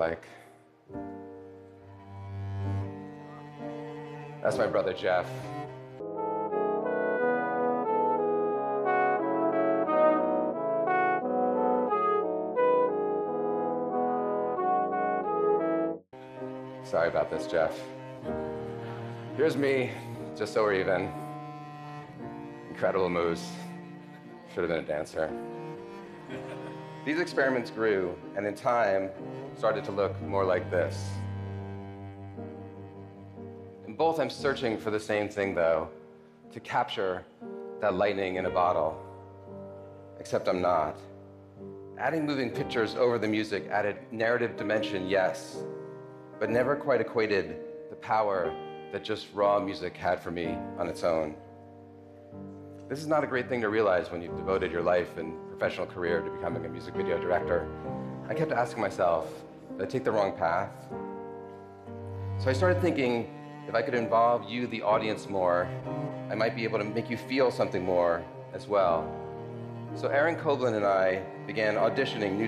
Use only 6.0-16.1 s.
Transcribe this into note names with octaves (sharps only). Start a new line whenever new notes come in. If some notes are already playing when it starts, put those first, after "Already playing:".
Already playing: G#2 E3 G#3
A4
F#2 D#3 F#3 A3 G#4
B4
E2 C#3 G#3 B3
G#2 E3 G#3 B3 A4
G#4
C#3 G#3 B3
F#4
C#3 F#3 A3 E4
E4
A2 F#3 B3 D#4
D#4
C#3 E3 A3 E4
F#4
G#2 F#3 B3
A4
A2 F#3 A3 G#4
D#4
F#2 D#3 G#3 B4
G#4
G#2 E3 B3
E2 B2 G#3 B3 F#4
F#2 D#3 G#3 F#4
F#4
F#2 E3 A3 G#4
E4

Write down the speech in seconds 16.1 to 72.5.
Sorry about this, Jeff. Here's me, just so we're even. Incredible moves. Should have been a dancer. These experiments grew, and in time, started to look more like this. In both, I'm searching for the same thing, though to capture that lightning in a bottle. Except I'm not. Adding moving pictures over the music added narrative dimension, yes, but never quite equated the power that just raw music had for me on its own. This is not a great thing to realize when you've devoted your life and professional career to becoming a music video director. I kept asking myself, did I take the wrong path? So I started thinking if I could involve you, the audience, more, I might be able to make you feel something more as well. So Aaron Koblin and I began auditioning new